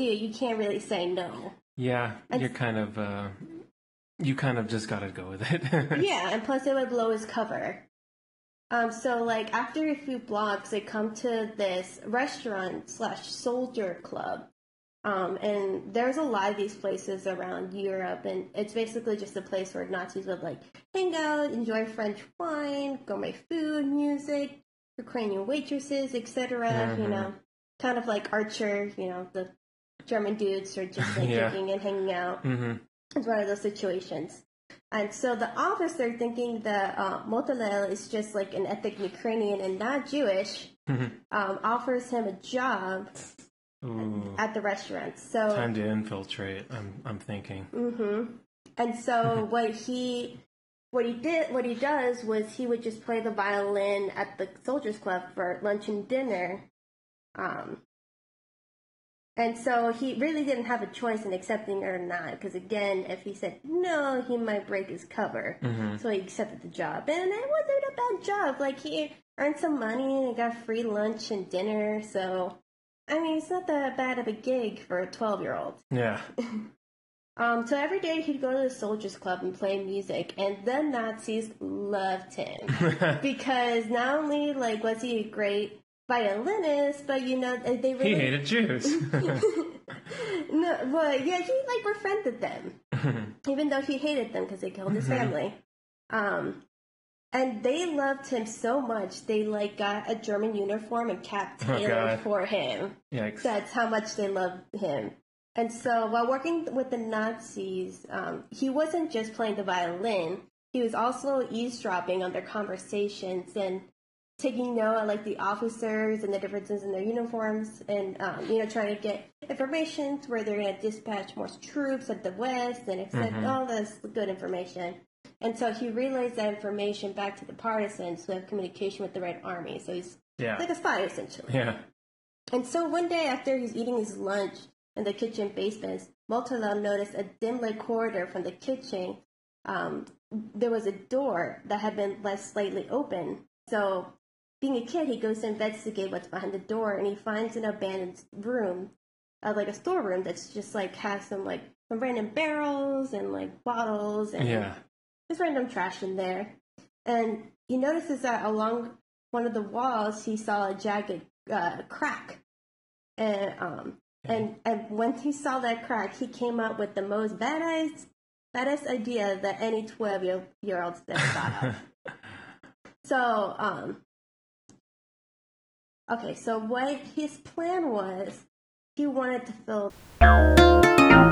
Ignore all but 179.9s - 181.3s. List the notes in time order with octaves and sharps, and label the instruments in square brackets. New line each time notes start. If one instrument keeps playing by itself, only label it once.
[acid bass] D2 [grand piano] F5 G6 G#6
[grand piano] D#4
[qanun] F4
A4
[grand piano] C#4 [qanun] D#5
[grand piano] A1 A#5 F6 [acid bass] C4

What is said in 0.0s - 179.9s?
you, you can't really say no. Yeah, And- you're kind of uh, you kind of just gotta go with it. yeah, and plus it would blow his cover. Um, so like after a few blocks, they come to this restaurant slash soldier club. Um, and there's a lot of these places around Europe, and it's basically just a place where Nazis would like hang out, enjoy French wine, gourmet food, music, Ukrainian waitresses, etc. You Mhm. know, kind of like Archer. You know, the German dudes are just like Yeah. drinking and hanging out. hmm It's one of those situations. And so the officer, thinking that uh, Motalel is just like an ethnic Ukrainian and not Jewish, Mm-hmm. um, offers him a job Ooh, at the restaurant. So, time to infiltrate. I'm I'm thinking. hmm and so what he what he did what he does was he would just play the violin at the soldiers club for lunch and dinner. Um, and so he really didn't have a choice in accepting it or not, because again, if he said no, he might break his cover. Mhm. So he accepted the job, and it wasn't a bad job. Like he earned some money and got free lunch and dinner. So, I mean, it's not that bad of a gig for a twelve-year-old. Yeah. Um, so every day he'd go to the soldiers club and play music, and the Nazis loved him because not only like was he a great violinist, but you know they really he hated Jews. no, but yeah, he like befriended them, even though he hated them because they killed his family. Um, and they loved him so much they like got a German uniform and cap Oh, tailored God. for him. Yikes. That's how much they loved him. And so while working with the Nazis, um, he wasn't just playing the violin. He was also eavesdropping on their conversations and taking note of like the officers and the differences in their uniforms and um, you know trying to get information to where they're going to dispatch more troops at the west and accept all this good information. And so he relays that information back to the partisans who have communication with the Red Army. So he's Yeah. like a spy essentially. Yeah. And so one day after he's eating his lunch in the kitchen basement, Multala noticed a dim lit corridor from the kitchen. Um, there was a door that had been left slightly open. So, being a kid, he goes to investigate what's behind the door, and he finds an abandoned room, uh, like a storeroom that's just like has some like some random barrels and like bottles and Yeah. just random trash in there. And he notices that along one of the walls, he saw a jagged uh, crack. And um, and and when he saw that crack, he came up with the most badass badass idea that any twelve year year old ever thought of. So um, okay, so what his plan was, he wanted to fill